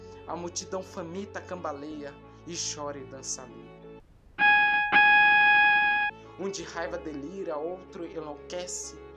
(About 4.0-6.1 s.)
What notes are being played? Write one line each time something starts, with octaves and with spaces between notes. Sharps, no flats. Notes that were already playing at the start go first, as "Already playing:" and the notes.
G#5
G#5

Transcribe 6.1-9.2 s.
Um de raiva delira, outro enlouquece,